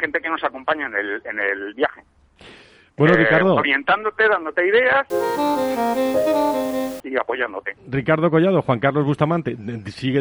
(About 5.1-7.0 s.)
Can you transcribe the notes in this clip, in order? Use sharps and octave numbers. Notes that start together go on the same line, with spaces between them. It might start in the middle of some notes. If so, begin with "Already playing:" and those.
Already playing: F4 G#4 C5
A#4
D4
C4
A#3
C4
C5 D#5
D#4
D4
C4
C4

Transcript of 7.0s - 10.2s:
y apoyándote. Ricardo Collado, Juan Carlos Bustamante, sigue